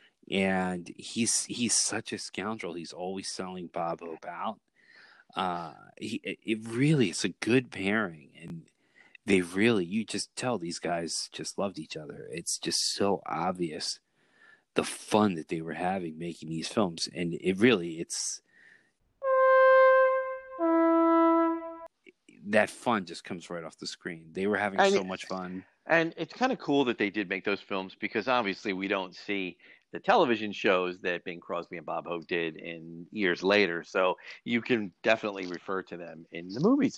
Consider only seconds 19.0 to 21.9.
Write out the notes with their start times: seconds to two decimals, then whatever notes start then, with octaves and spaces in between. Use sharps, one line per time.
19.24 C5
20.61 E4